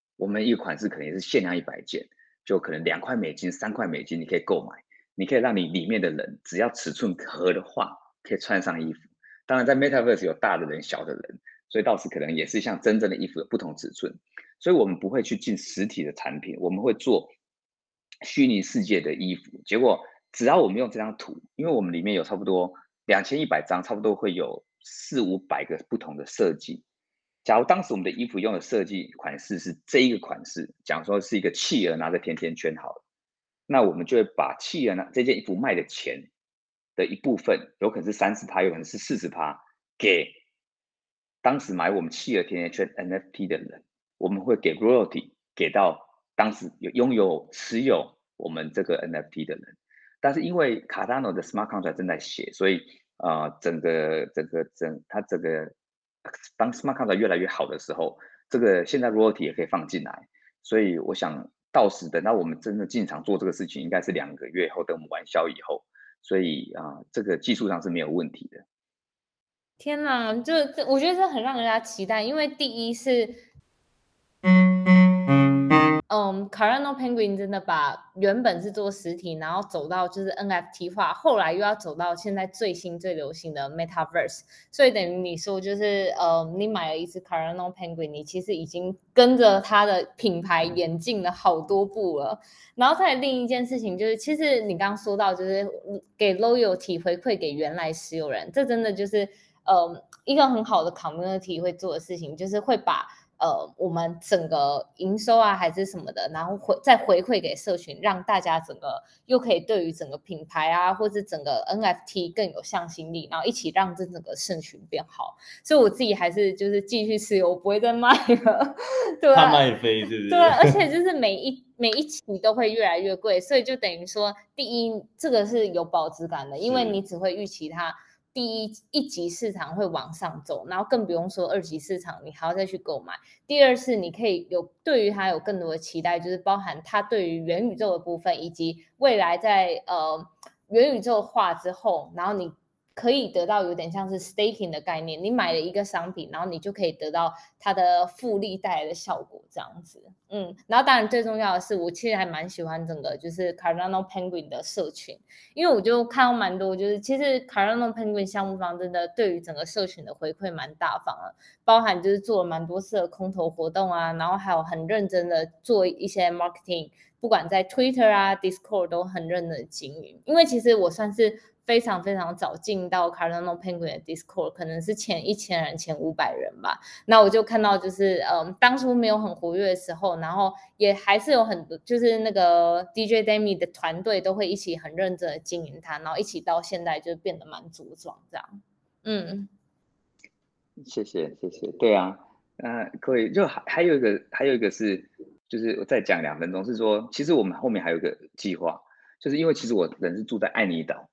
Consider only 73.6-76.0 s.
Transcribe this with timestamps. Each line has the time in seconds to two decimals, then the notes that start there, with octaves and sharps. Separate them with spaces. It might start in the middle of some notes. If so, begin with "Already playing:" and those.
74.44 F#3
74.86 F#3
75.28 C#3
75.70 D#3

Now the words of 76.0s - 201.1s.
嗯，Cardano Penguin 真的把原本是做实体，然后走到就是 NFT 化，后来又要走到现在最新最流行的 Metaverse，所以等于你说就是，呃，你买了一只 Cardano Penguin，你其实已经跟着它的品牌演进了好多步了。然后再另一件事情就是，其实你刚刚说到就是 给 loyalty 回馈给原来持有人，这真的就是，呃，一个很好的 community 会做的事情，就是会把。呃，我们整个营收啊，还是什么的，然后回再回馈给社群，让大家整个又可以对于整个品牌啊，或者整个 NFT 更有向心力，然后一起让这整个社群变好。所以我自己还是就是继续持有，我不会再卖了。对，怕卖飞是不是？对，而且 就是每一每一期都会越来越贵，所以就等于说，第一，这个是有保值感的，因为你只会预期它。第一一级市场会往上走，然后更不用说二级市场，你还要再去购买。第二是你可以有对于它有更多的期待，就是包含它对于元宇宙的部分，以及未来在呃元宇宙化之后，然后你。可以得到有点像是 staking 的概念，你买了一个商品，然后你就可以得到它的复利带来的效果，这样子。嗯，然后当然最重要的是，我其实还蛮喜欢整个就是 Cardano Penguin 的社群，因为我就看到蛮多，就是其实 Cardano Penguin 项目方真的对于整个社群的回馈蛮大方了，包含就是做了蛮多次的空投活动啊，然后还有很认真的做一些 marketing，不管在 Twitter 啊 Discord 都很认真的经营，因为其实我算是。非常非常早进到 Cardano Penguin 的 Discord，可能是前一千人、前五百人吧。那我就看到，就是嗯，当初没有很活跃的时候，然后也还是有很多，就是那个 DJ Demi 的团队都会一起很认真的经营它，然后一起到现在就变得蛮茁壮这样。嗯，谢谢谢谢，对啊，那可以就还还有一个还有一个是，就是我再讲两分钟，是说其实我们后面还有一个计划，就是因为其实我人是住在爱尼岛。